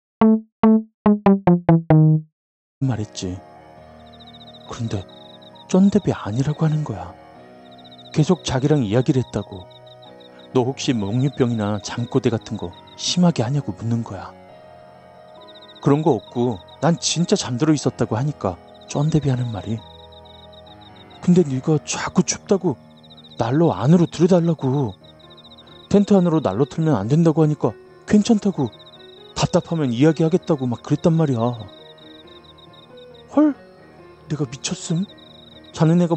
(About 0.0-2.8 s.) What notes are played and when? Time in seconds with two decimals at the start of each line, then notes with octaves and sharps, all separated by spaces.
0.21 A3
0.63 A3
1.06 G#3
1.26 G3
1.47 F3
1.69 E3
1.90 D#3